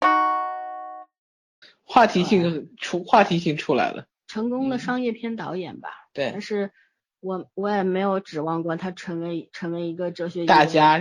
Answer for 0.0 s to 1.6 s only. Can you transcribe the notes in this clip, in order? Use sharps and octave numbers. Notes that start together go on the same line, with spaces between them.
D#4 F#4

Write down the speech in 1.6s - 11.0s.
话题性出话题性出来了。成功的嗯商业片导演吧，对但，是我我也没有指望过他成为成为一个哲学大家。